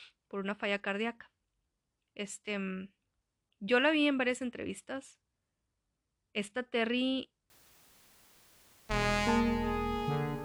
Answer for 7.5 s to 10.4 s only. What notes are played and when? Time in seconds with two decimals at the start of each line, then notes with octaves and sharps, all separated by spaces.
8.90 E1 G#3
9.27 A#3 A5
9.64 G#4
10.08 D3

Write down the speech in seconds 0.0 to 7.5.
por una falla cardíaca. Este, yo la vi en varias entrevistas. Esta Terry